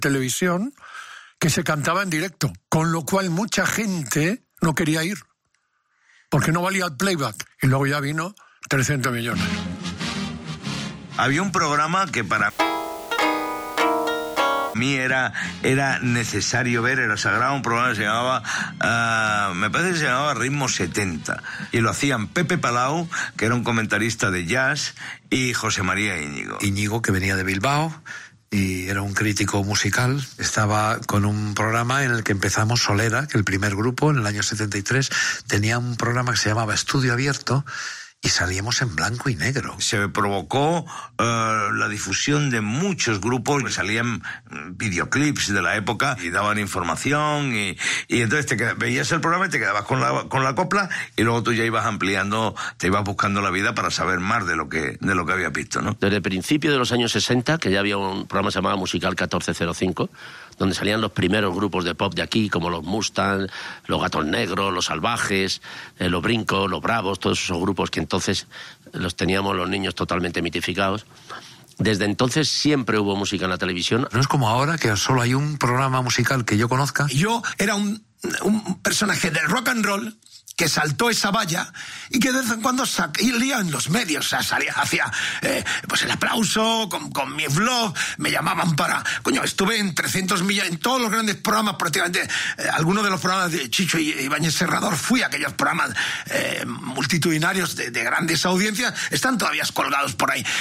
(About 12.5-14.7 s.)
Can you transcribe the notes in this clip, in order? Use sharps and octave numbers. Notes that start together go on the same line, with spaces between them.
G3 A#3 E4 G#4
A#4
D#3 G3 B3 D#4 G#4
D#3 A#3 E4
A#4
D#3 G3 A#3 C#4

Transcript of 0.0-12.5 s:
televisión que se cantaba en directo, con lo cual mucha gente no quería ir, porque no valía el playback. Y luego ya vino 300 millones. Había un programa que para